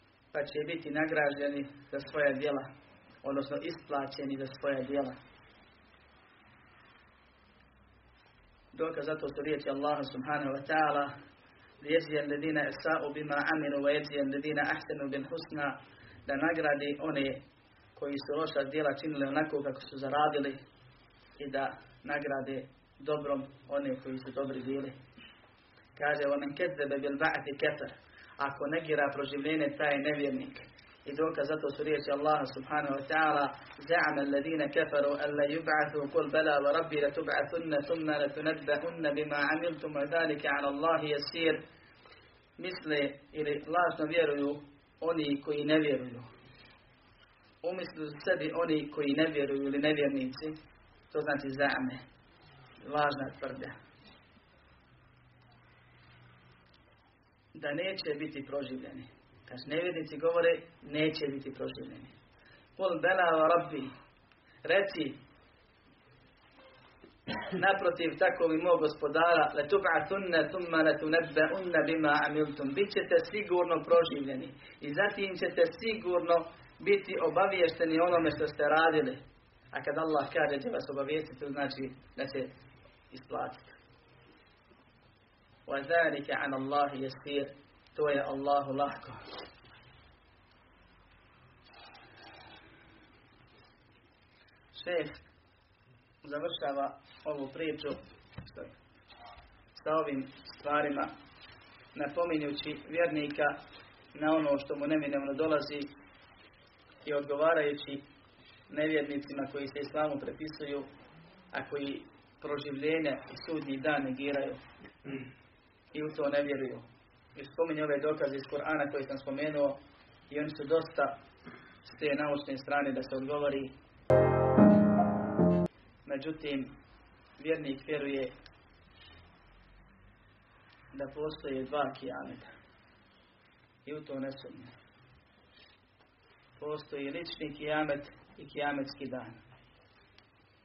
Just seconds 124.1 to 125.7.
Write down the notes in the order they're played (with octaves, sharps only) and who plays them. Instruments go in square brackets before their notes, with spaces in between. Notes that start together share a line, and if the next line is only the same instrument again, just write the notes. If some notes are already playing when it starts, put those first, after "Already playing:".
Already playing: [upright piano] F1 F2 C3 F3 C4 C5 D#5
A#1 G#2 G#3 D#5
F5
F1 F2 F3 D#5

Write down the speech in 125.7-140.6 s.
Međutim, vjernik vjeruje da postoje dva kijameta. I u to ne. Postoji lični kijamet i kijametski dan.